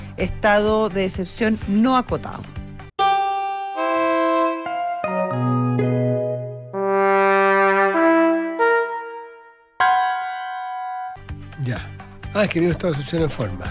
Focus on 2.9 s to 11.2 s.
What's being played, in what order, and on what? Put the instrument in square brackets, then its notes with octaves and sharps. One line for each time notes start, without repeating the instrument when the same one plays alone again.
[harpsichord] G4
[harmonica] E4 C5
[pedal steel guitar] F5
[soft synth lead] F#3 [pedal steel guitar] D#5 A#5
[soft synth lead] B2 [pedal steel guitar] G#4 D#6
[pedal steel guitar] G#4 B4 D#5
[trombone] G3
E4
A#4
[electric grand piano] F#5 B5 C6 F6 G6 G#6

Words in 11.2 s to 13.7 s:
Ya. Ah, es que no estado de excepción en forma.